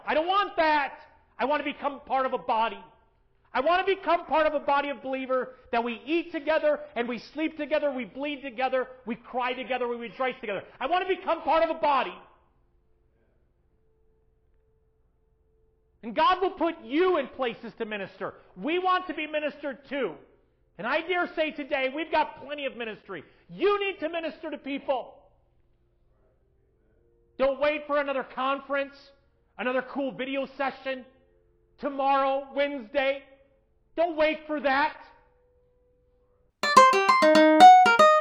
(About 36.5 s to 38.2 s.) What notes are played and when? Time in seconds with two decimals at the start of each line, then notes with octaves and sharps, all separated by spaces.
36.63 D5
36.77 C5
36.93 G4
37.09 C6
37.22 D#4
37.35 D#4
37.60 F#5
37.86 A#4
37.99 D#5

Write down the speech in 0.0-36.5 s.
I don't want that. I want to become part of a body. I want to become part of a body of believer that we eat together and we sleep together, we bleed together, we cry together, we rejoice together. I want to become part of a body. And God will put you in places to minister. We want to be ministered to. And I dare say today, we've got plenty of ministry. You need to minister to people. Don't wait for another conference, another cool video session, tomorrow, Wednesday. Don't wait for that.